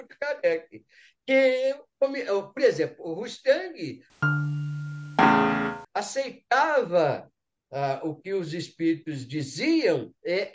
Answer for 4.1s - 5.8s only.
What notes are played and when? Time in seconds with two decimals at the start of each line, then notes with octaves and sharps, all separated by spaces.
4.22 D3 F6
5.19 E2 A2 C#3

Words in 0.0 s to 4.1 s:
de Kardec. Que, por exemplo, o Rustang